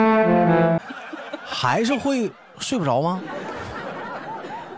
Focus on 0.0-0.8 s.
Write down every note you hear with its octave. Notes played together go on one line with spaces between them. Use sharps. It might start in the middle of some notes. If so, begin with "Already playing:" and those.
Already playing: A3
F3
E3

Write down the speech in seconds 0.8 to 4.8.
还是会睡不着吗？